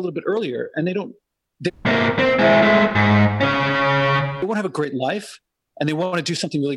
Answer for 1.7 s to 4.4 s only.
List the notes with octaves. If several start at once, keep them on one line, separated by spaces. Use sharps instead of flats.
C3 A#3
C4
G#3 E4
G#3 A3
G#2
C#3 C#4